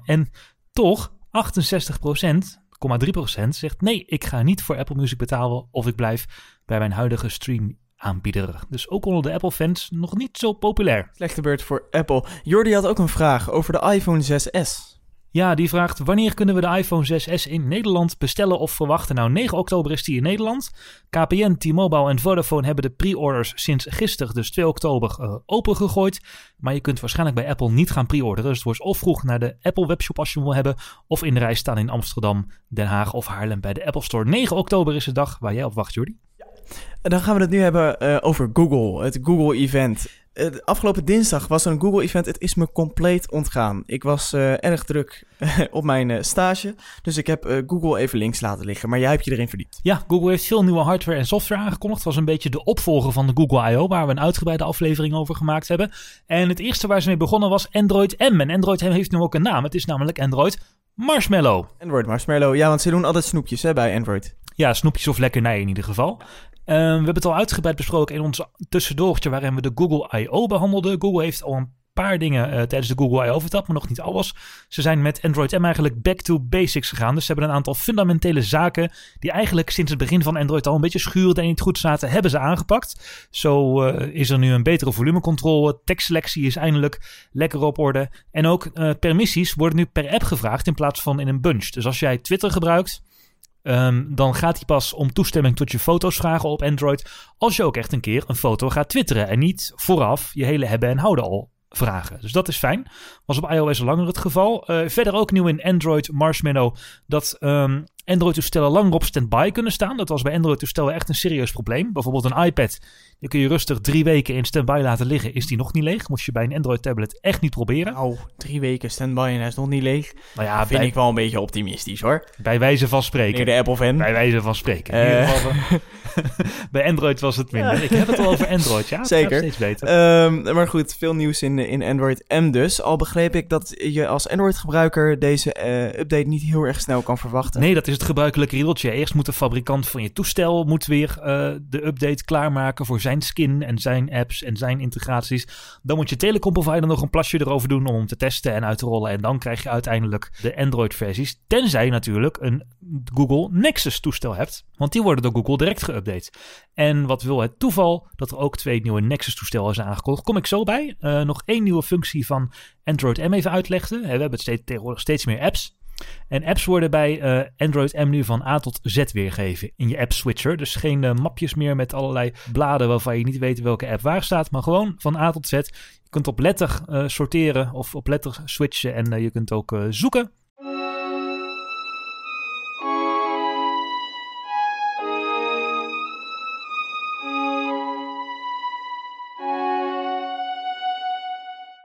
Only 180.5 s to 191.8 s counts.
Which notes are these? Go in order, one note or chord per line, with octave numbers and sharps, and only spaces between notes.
C#4 F#4 E6
E6
D#6
C#4 E4 G#4 C#6
B5
G#5
A#3 D#4 G#4 D#6
E6
D#6
C#4 G#4 D#6
B5
C#4 F#4 G#5
F#5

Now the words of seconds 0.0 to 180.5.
En toch 68,3% zegt nee, ik ga niet voor Apple Music betalen of ik blijf bij mijn huidige stream aanbieder. Dus ook onder de Apple fans nog niet zo populair. Slechte beurt voor Apple. Jordi had ook een vraag over de iPhone 6S. Ja, die vraagt wanneer kunnen we de iPhone 6s in Nederland bestellen of verwachten? Nou, 9 oktober is die in Nederland. KPN, T-Mobile en Vodafone hebben de pre-orders sinds gisteren, dus 2 oktober, eh, opengegooid. Maar je kunt waarschijnlijk bij Apple niet gaan pre-orderen. Dus het wordt of vroeg naar de Apple webshop als je hem wil hebben, of in de rij staan in Amsterdam, Den Haag of Haarlem bij de Apple Store. 9 oktober is de dag waar jij op wacht, Jordi. Dan gaan we het nu hebben eh, over Google, het Google-event. Eh, afgelopen dinsdag was er een Google-event. Het is me compleet ontgaan. Ik was eh, erg druk op mijn stage, dus ik heb Google even links laten liggen. Maar jij hebt je erin verdiept. Ja, Google heeft veel nieuwe hardware en software aangekondigd. Het was een beetje de opvolger van de Google I.O., waar we een uitgebreide aflevering over gemaakt hebben. En het eerste waar ze mee begonnen was Android M. En Android M heeft nu ook een naam. Het is namelijk Android Marshmallow. Android Marshmallow. Ja, want ze doen altijd snoepjes hè, bij Android. Ja, snoepjes of lekkernij in ieder geval. Ehm, we hebben het al uitgebreid besproken in ons tussendoortje waarin we de Google I.O. behandelden. Google heeft al een paar dingen eh, tijdens de Google I.O. verteld, maar nog niet alles. Ze zijn met Android M eigenlijk back to basics gegaan. Dus ze hebben een aantal fundamentele zaken die eigenlijk sinds het begin van Android al een beetje schuurden en niet goed zaten, hebben ze aangepakt. Zo eh, is er nu een betere volumecontrole. Tekstselectie is eindelijk lekker op orde. En ook eh, permissies worden nu per app gevraagd in plaats van in een bunch. Dus als jij Twitter gebruikt, Ehm, dan gaat hij pas om toestemming tot je foto's vragen op Android. Als je ook echt een keer een foto gaat twitteren. En niet vooraf je hele hebben en houden al vragen. Dus dat is fijn. Was op iOS langer het geval. Eh, verder ook nieuw in Android Marshmallow. Dat ehm, Android-toestellen langer op standby kunnen staan. Dat was bij Android-toestellen echt een serieus probleem. Bijvoorbeeld een iPad. Die kun je rustig drie weken in standby laten liggen. Is die nog niet leeg? Moet je bij een Android-tablet echt niet proberen. Nou, drie weken standby en hij is nog niet leeg. Nou ja, vind bij, ik wel een beetje optimistisch hoor. bij wijze van spreken. Meneer de Apple-fan. Bij wijze van spreken. In Eh. ieder geval, bij Android was het minder. Ik heb het al over Android, ja. Zeker. steeds beter. Ehm, maar goed, veel nieuws in, in Android M dus. Al begreep ik dat je als Android-gebruiker deze eh, update niet heel erg snel kan verwachten. Nee, dat is het gebruikelijke riedeltje. Eerst moet de fabrikant van je toestel moet weer eh, de update klaarmaken voor zijn skin en zijn apps en zijn integraties. Dan moet je telecomprovider nog een plasje erover doen om hem te testen en uit te rollen. En dan krijg je uiteindelijk de Android-versies. Tenzij je natuurlijk een Google Nexus toestel hebt. Want die worden door Google direct geüpdate. En wat wil het toeval dat er ook twee nieuwe Nexus-toestellen zijn aangekondigd. Kom ik zo bij. Uh, nog één nieuwe functie van Android M even uitleggen. We hebben steeds, tegenwoordig steeds meer apps. En apps worden bij uh, Android M nu van A tot Z weergegeven in je app switcher. Dus geen uh, mapjes meer met allerlei bladen waarvan je niet weet welke app waar staat. Maar gewoon van A tot Z. Je kunt op letter uh, sorteren of op letter switchen. En je kunt ook zoeken